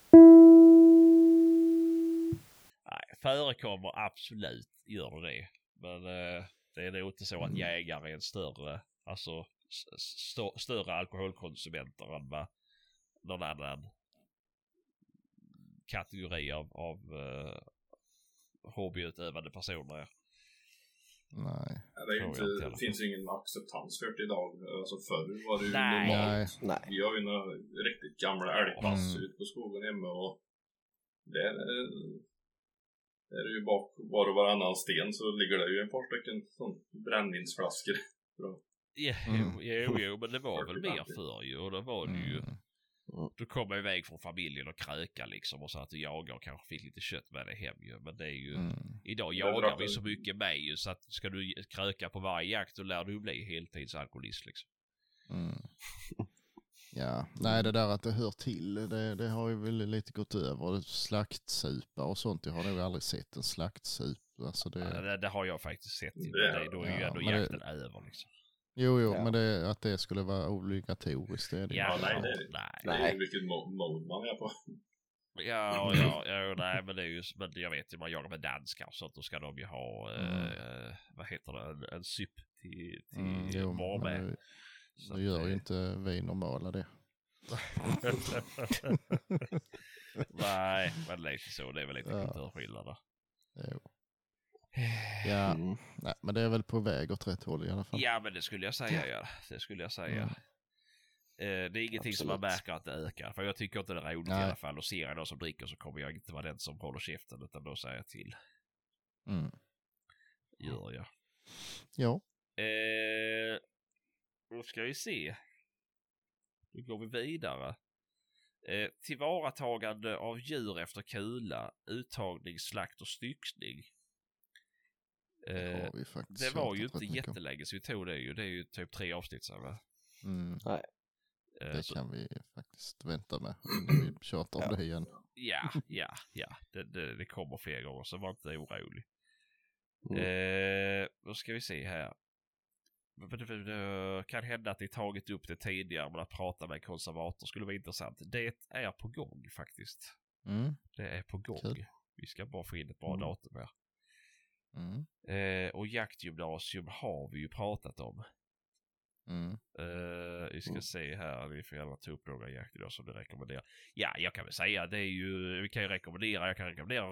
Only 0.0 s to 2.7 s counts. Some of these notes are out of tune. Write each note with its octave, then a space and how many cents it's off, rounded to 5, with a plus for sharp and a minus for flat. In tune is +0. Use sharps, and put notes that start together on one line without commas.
E4 +0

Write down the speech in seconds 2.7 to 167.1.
Nej, förekommer absolut, gör det det. Men eh, det är nog inte så att Mm. jägare är en större, alltså st- större alkoholkonsumenter än vad någon annan kategori av, av uh, hobbyutövande personer är. Nej. Ja, Det, inte, det finns ingen acceptans för det idag. Alltså förr var det ju Nej. normalt. Nej. Nej. Vi har ju några riktigt gamla älgpass Mm. ute på skogen hemma och där är, där är det ju bak var och varannan sten så ligger det ju ett par stycken sån brännvinsflaskor. Bra. Jo, Mm. jo, jo, men det var väl 40-50. mer förr ju. Och då var det ju, Mm. Du kom iväg från familjen och kröka liksom och så att du jagade och kanske fick lite kött med dig hem ju. Men det är ju, Mm. Idag jagar vi så mycket med ju så att ska du kröka på varje jakt då lär du bli heltidsalkoholist liksom. Mm. Ja, nej det där att det hör till, det, det har ju väl lite gått över. Slaktsupa och sånt, jag har nog aldrig sett en slaktsup. Alltså det, Ja, Det, det har jag faktiskt sett. Det- då är ju ja, ändå jakten över liksom. Jo, jo, Ja. men det, att det skulle vara obligatoriskt, det är det Ja, inte. nej, det nej. Det är vilket mo- mode man är på. Ja, ja, ja, nej men det är ju, men jag vet ju man jagar med danskar och sånt, då ska de ju ha, eh, vad heter det, en, en syp till, till Mm, jo, var men med. det, Så det att gör ju inte vi normala det. nej, men lite så, det är väl lite Ja. kulturskillnader. Jo. Ja, Mm. nej, men det är väl på väg åt rätt håll i alla fall. Ja, men det skulle jag säga, ja. Det skulle jag säga. Mm. Eh, det är ingenting som man Absolut. märker att det ökar. För jag tycker inte det är roligt Nej. i alla fall. Och ser jag någon som dricker så kommer jag inte vara den som håller käften utan då säger jag till. Mm. Gör jag. Ja, Eh, då ska vi se. Då går vi vidare. Eh, tillvaratagande av djur efter kula, uttagning, slakt och styckning. Det Eh, har vi faktiskt det var ju inte jättelänge så vi tog det ju. Det är ju typ tre avsnitt sen va? Mm, Eh, det så- kan vi faktiskt vänta med innan vi tjatar om Ja. det igen. Ja, ja, ja. Det, det, det kommer fler gånger så var inte orolig. Mm. Eh, då ska vi se här. Det- Kan hända att ni tagit upp det tidigare men att prata med en konservator skulle vara intressant. Det är på gång faktiskt. Mm, Det är på gång. Kul. Vi ska bara få in ett bra Mm. datum här. Mm, Eh, och jaktgymnasium har vi ju pratat om. mm. Eh, vi ska Mm. se här, vi får gärna ta upp några jakter då som du rekommenderar. Ja, jag kan väl säga det är ju, vi kan ju rekommendera, jag kan rekommendera